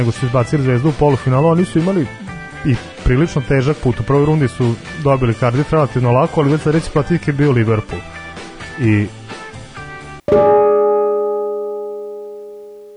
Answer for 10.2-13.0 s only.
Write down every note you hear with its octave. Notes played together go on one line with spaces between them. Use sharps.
G#4 D5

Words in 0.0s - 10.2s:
nego što su izbacili zvezdu u polufinalu, oni su imali i prilično težak put. U prvoj rundi su dobili Cardiff relativno lako, ali već sledeći protivnik je bio Liverpool. I